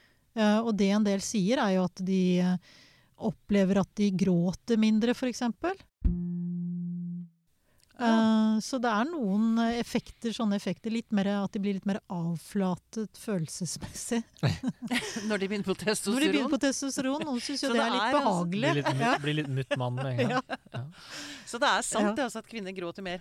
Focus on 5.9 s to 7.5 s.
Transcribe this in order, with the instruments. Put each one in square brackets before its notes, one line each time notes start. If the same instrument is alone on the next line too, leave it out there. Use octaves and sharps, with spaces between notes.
[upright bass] F3